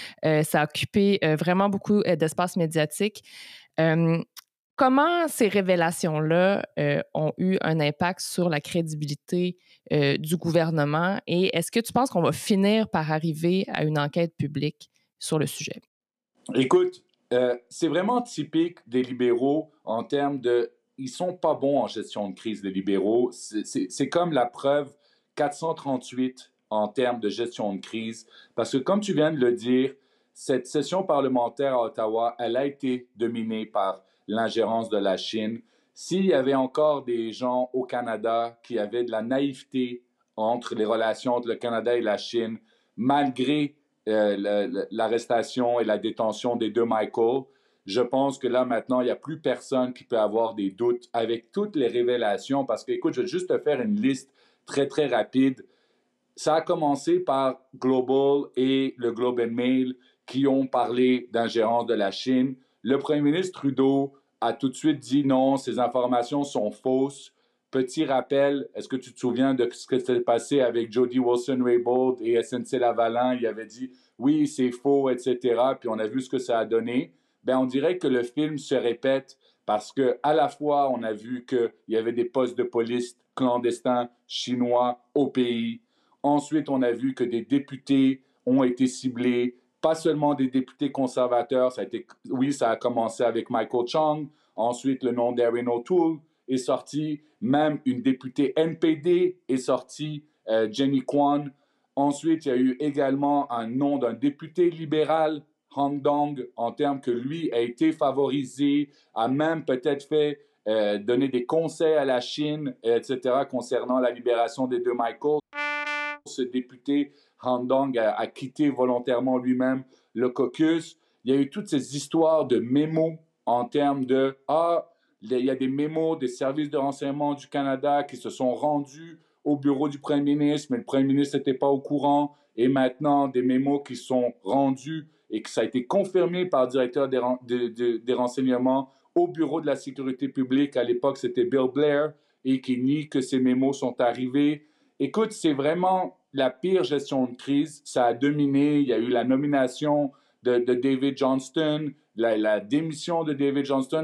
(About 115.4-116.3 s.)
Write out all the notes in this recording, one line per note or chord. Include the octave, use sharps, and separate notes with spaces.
D4
D4